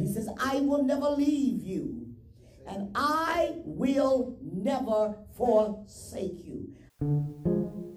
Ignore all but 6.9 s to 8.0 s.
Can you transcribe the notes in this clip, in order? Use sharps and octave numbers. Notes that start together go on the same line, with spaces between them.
D3
F3 G#3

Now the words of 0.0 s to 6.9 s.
He says, I will never leave you, and I will never forsake you.